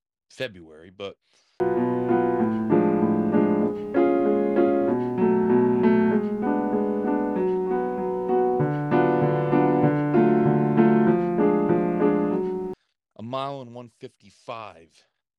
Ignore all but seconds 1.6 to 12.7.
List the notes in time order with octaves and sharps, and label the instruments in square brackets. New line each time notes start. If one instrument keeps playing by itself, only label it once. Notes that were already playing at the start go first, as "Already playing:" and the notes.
Already playing: [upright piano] B2 F#3 B3 F4
B2
F#3 B3 F4
A2
F3 G#3 D4
A2
F3 G#3 D4
G#3
C#4 F4 G#4
G#3
C#4 F4 G#4
B2
F#3 A3
B2
F#3 A3
G#3
B3 D4
G#3
B3 D4
F#3
B3 F#4
F#3
B3 F#4
D3
F#3 B3 D4 F4
D3
F#3 B3 D4 F4
D3
F#3 A3 F4
D3
F#3 A3 F4
F3
G#3 D4 G#4
F3
G#3 D4 G#4
F#3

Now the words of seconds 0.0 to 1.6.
February, but